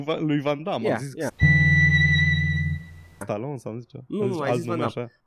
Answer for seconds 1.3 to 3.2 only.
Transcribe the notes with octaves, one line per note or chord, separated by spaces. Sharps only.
F2 D3 E3 B6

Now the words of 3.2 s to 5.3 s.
Stallone sau am zis ceva? Nu, Am nu, ai alt zis Van nume Damme. așa.